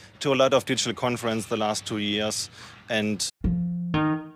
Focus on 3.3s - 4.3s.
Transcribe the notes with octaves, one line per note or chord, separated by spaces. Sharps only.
F3
D#3